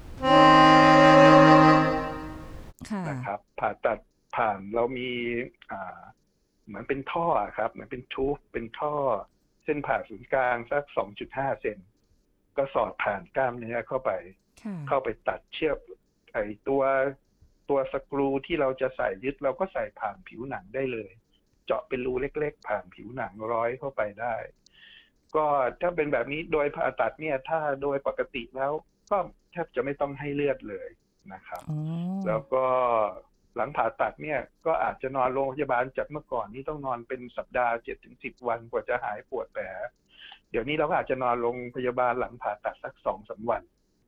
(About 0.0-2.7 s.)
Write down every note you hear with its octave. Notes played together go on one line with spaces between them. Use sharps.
D#3 C4 C#4